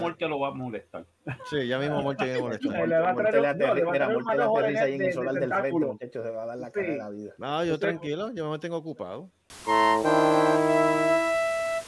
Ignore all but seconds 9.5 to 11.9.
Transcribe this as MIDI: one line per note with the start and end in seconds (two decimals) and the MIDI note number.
9.67 10.00 45
9.67 9.94 57
9.67 9.94 82
9.67 9.94 84
10.04 11.16 51
10.04 10.55 62
10.04 11.30 64
10.04 10.55 72
10.04 10.55 79
10.68 11.78 76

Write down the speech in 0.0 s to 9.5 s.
Mor te lo va a molestar. Sí, ya mismo Morty viene a le le va a traer aterriza ahí en el solar de del frente, tentáculo. muchacho, se va a dar la cara Sí. de la vida. No, yo tranquilo, yo me mantengo ocupado.